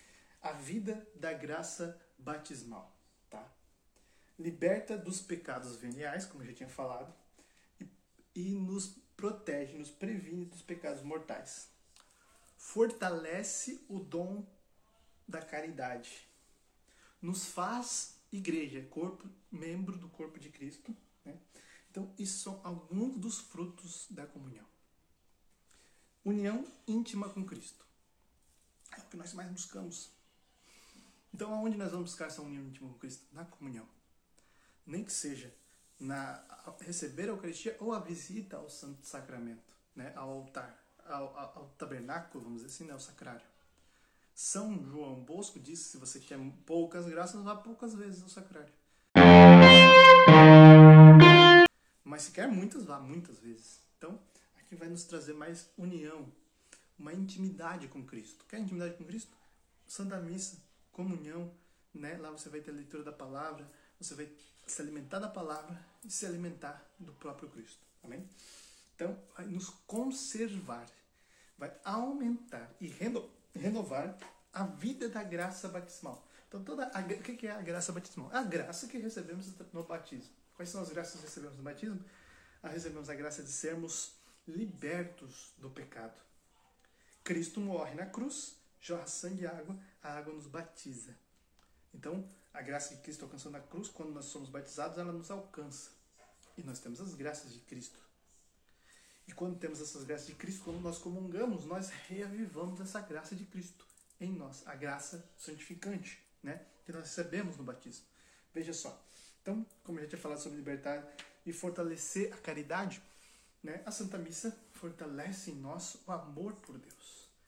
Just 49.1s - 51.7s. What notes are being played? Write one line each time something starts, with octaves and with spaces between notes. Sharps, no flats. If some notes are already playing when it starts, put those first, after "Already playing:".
F2
C5
D#3
F4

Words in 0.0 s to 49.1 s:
A vida da graça batismal, tá? Liberta dos pecados veniais, como eu já tinha falado, e, e nos protege, nos previne dos pecados mortais. Fortalece o dom da caridade. Nos faz igreja, corpo, membro do corpo de Cristo. Né? Então, isso são alguns dos frutos da comunhão. União íntima com Cristo. É o que nós mais buscamos. Então, aonde nós vamos buscar essa união íntima com Cristo? Na comunhão. Nem que seja na receber a Eucaristia ou a visita ao Santo Sacramento, né? ao altar, ao, ao, ao tabernáculo, vamos dizer assim, né? ao sacrário. São João Bosco disse que se você quer poucas graças, vá poucas vezes ao sacrário.